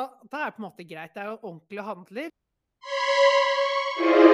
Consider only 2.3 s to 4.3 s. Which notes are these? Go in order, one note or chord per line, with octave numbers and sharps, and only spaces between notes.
C#5 B5 C6
C#6
E4 F4 G#4 C5 D5 D#5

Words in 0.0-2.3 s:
Da er det på en måte greit. Det er jo ordentlig handler.